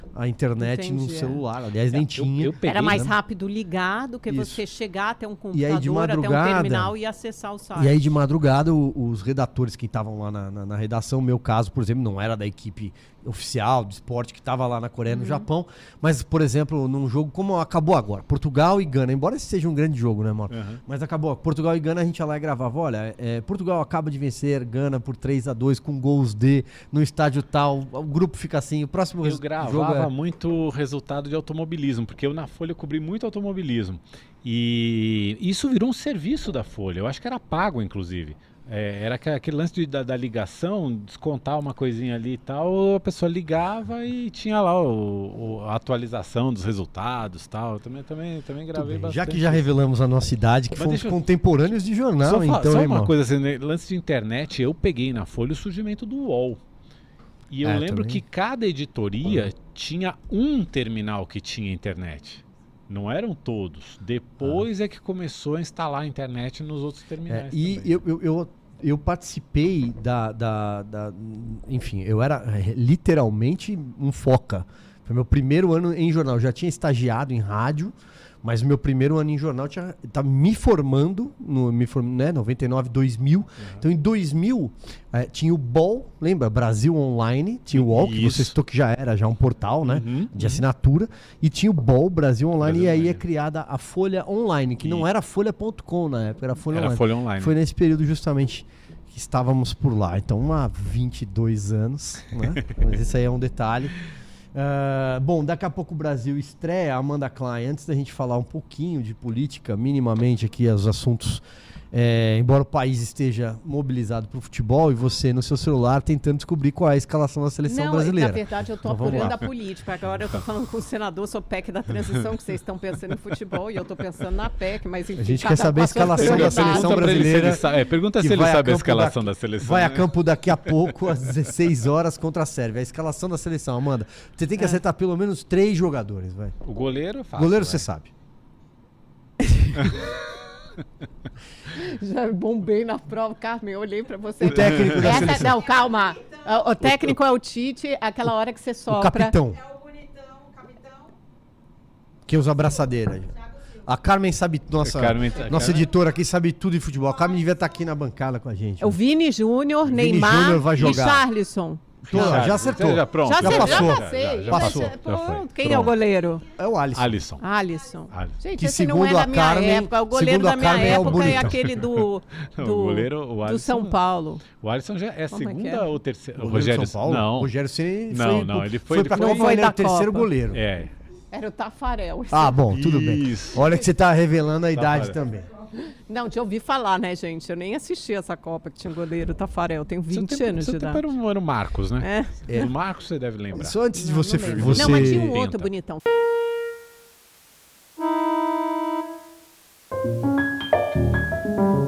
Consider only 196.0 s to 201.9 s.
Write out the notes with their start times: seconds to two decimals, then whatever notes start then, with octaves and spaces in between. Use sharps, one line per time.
196.06 A#4
197.99 D#4 E4
199.91 C5
200.04 A#2
200.23 C#4
200.38 G#6
200.61 G7
200.73 D5
200.95 D#1
201.14 G#6
201.32 E5
201.45 G#3
201.58 G3
201.73 C#3